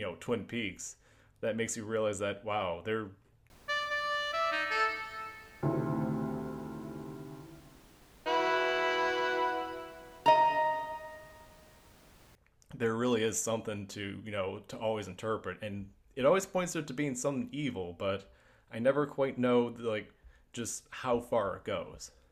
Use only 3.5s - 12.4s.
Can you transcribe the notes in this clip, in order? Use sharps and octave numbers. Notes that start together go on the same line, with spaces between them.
D5
D5
E5
D#4
A4
D2 A2 C3 D#3 A3 C4
E4 F#4 B4
D#5 A#5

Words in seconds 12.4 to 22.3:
there really is something to you know to always interpret, and it always points to it to being something evil, but I never quite know like just how far it goes.